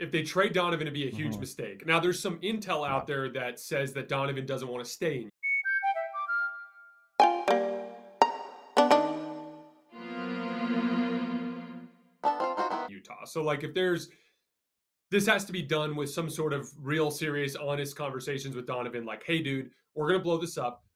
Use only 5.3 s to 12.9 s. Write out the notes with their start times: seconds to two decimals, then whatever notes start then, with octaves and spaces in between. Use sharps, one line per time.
5.43 C#7
5.65 G6
5.83 G5
5.95 E5
6.13 D6
6.28 F6
7.20 F4 G5 G#5
7.48 G3 A#3
8.22 A#5
8.77 B3 D4
8.91 D#3 D4
9.96 F3 F#3 A#3 B3 F4
12.24 B3 D4 A4 A5
12.40 C4 F4 F5
12.57 D#4 F4 F#4 C5 D#5
12.70 D#3 B3 E4 B4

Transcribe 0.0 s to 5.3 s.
If they trade Donovan, it'd be a huge Mhm. mistake. Now, there's some intel out there that says that Donovan doesn't want to stay in